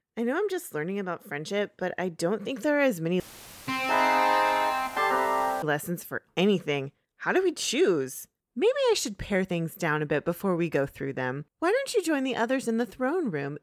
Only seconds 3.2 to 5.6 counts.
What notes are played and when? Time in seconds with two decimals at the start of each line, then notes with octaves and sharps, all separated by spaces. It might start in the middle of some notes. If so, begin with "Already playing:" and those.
3.68 C4
3.89 D#4 G#4 E5 F#5 A5 B5
4.96 G3 G4 A4 A5 C6
5.10 C4 B4 E5 A#5